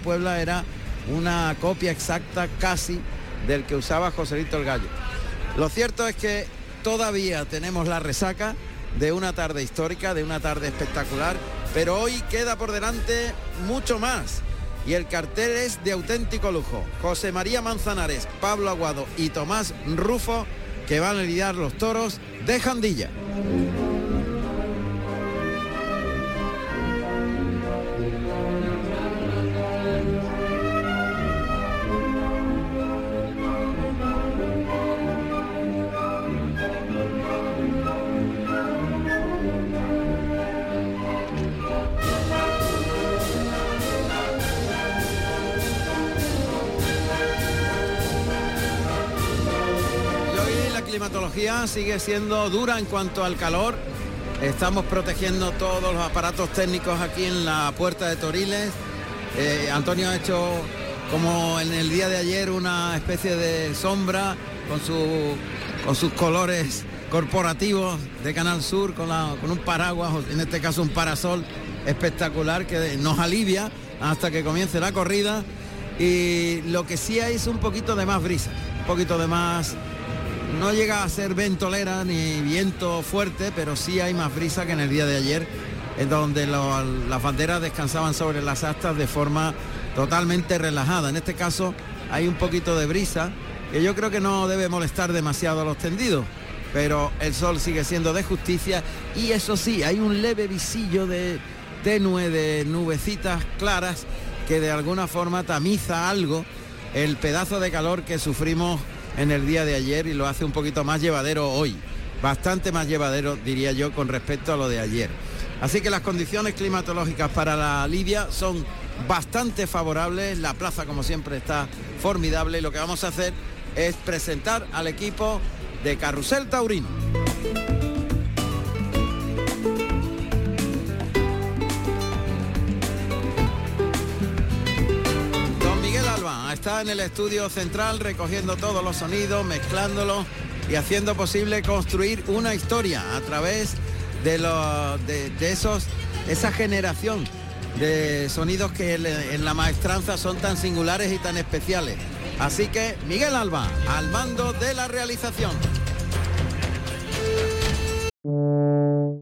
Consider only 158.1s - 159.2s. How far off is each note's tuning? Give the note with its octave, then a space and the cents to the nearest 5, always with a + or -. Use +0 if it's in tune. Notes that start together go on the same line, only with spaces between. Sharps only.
D3 -20